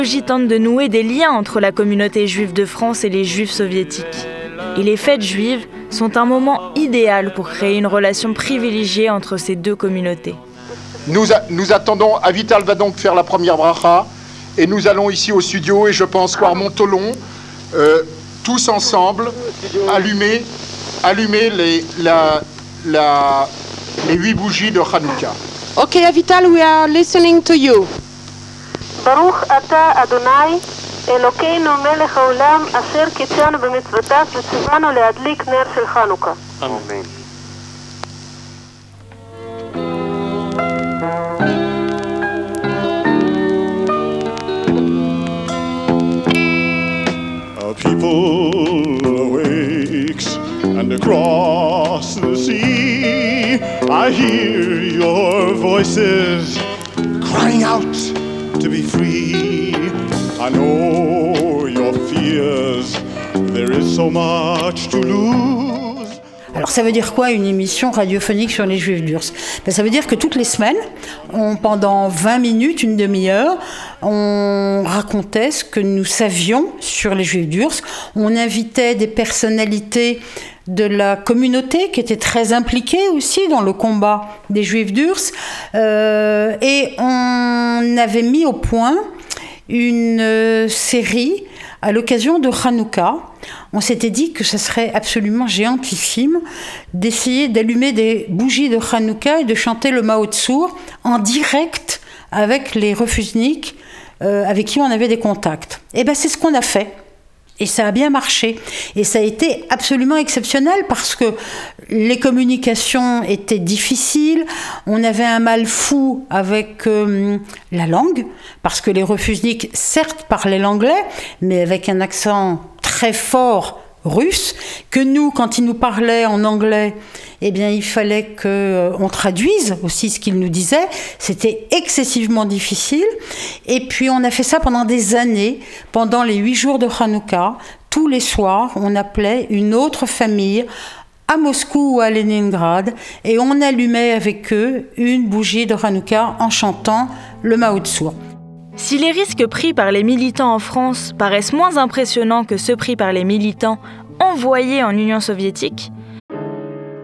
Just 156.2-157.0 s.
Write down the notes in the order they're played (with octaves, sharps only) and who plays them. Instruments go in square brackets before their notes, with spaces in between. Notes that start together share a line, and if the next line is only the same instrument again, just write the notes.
[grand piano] D3 E3 G#3 C#4 D#4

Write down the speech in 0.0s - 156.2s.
J tente de nouer des liens entre la communauté juive de France et les juifs soviétiques. Et les fêtes juives sont un moment idéal pour créer une relation privilégiée entre ces deux communautés. Nous, a- nous attendons, Avital va donc faire la première bracha, et nous allons ici au studio, et je pense voir Montolon, euh, tous ensemble, allumer, allumer les, la, la, les huit bougies de Hanouka. Okay, Avital, we are listening to you. ברוך אתה, אדוני, אלוקינו מלך העולם, אשר קידשנו במצוותיו וציוונו להדליק נר של חנוכה. Amen. A people awakes and across the sea I hear your voices crying out to be free. I know your fears. There is so much to lose. Alors ça veut dire quoi une émission radiophonique sur les Juifs d'Urs? Ben, Ça veut dire que toutes les semaines, on, pendant 20 minutes, une demi-heure, on racontait ce que nous savions sur les Juifs d'Urs. On invitait des personnalités de la communauté qui étaient très impliquées aussi dans le combat des Juifs d'Urs. Euh, et on avait mis au point une euh, série à l'occasion de Hanouka. On s'était dit que ce serait absolument géantissime d'essayer d'allumer des bougies de Hanouka et de chanter le Mao Tzour en direct avec les refusniks euh, avec qui on avait des contacts. Et ben c'est ce qu'on a fait. Et ça a bien marché. Et ça a été absolument exceptionnel parce que les communications étaient difficiles. On avait un mal fou avec euh, la langue, parce que les refusniks, certes, parlaient l'anglais, mais avec un accent très fort que nous, quand ils nous parlaient en anglais, eh bien, il fallait qu'on traduise aussi ce qu'ils nous disaient. C'était excessivement difficile. Et puis, on a fait ça pendant des années, pendant les huit jours de Hanouka. Tous les soirs, on appelait une autre famille à Moscou ou à Leningrad et on allumait avec eux une bougie de Hanouka en chantant le Mao. Si les risques pris par les militants en France paraissent moins impressionnants que ceux pris par les militants envoyés en Union soviétique,